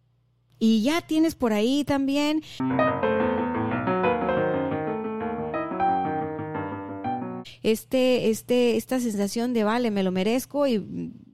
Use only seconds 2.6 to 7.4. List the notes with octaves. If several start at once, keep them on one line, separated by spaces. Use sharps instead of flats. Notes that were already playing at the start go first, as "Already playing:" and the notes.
Already playing: C3
F#1
D#5
F#1
A3 C5
E2
E2
A2
B1
F#3
D#2 B4
F#3
C5
D#3
F#2
D#3
A3
A3
D#2
D#3
E4 D#5
F#3
G5
F#2
D#3
D#3
D#3
G2
G2
G2
B2 G5
F#3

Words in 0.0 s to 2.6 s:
Y ya tienes por ahí también